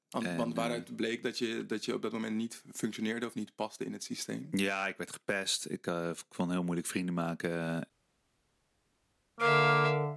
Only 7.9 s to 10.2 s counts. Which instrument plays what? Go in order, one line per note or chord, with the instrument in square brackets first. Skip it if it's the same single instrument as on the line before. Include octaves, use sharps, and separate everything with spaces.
[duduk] D3 [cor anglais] A#3 [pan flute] A#4 [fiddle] E5 F5